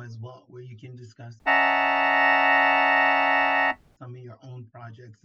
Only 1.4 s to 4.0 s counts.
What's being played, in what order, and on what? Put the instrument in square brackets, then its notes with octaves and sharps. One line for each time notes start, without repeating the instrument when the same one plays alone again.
[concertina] C#4 D#5 E5 F#5 A5 A#5